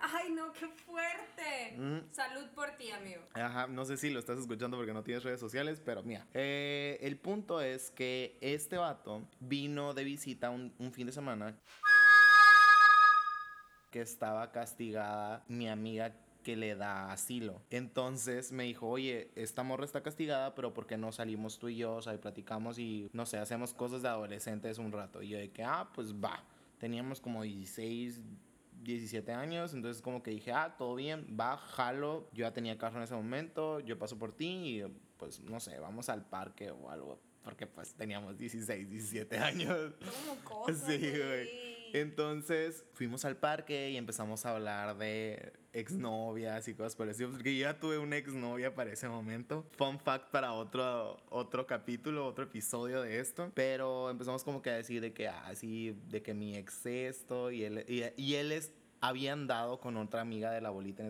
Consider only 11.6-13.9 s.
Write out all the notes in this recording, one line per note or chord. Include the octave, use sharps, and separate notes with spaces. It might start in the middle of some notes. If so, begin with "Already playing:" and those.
D#6 G#6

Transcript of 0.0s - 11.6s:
Ay, no, qué fuerte. Mm. Salud por ti, amigo. Ajá, no sé si lo estás escuchando porque no tienes redes sociales, pero mira. Eh, el punto es que este vato vino de visita un, un fin de semana